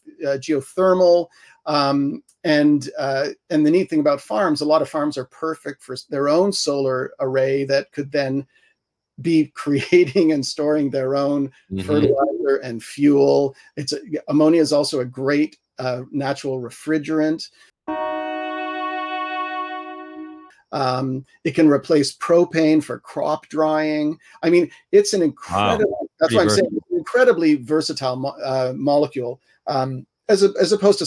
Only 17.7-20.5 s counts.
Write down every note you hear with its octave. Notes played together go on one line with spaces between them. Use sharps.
D#4 F#4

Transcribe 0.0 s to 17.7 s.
uh, geothermal. Um, and uh, and the neat thing about farms, a lot of farms are perfect for their own solar array that could then be creating and storing their own mm-hmm. fertilizer and fuel. It's a, ammonia is also a great uh, natural refrigerant.